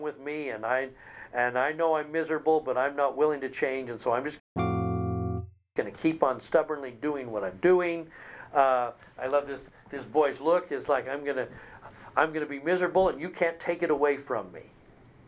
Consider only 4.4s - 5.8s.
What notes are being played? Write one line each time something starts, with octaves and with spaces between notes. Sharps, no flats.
F2 A2 F#4 F5 D6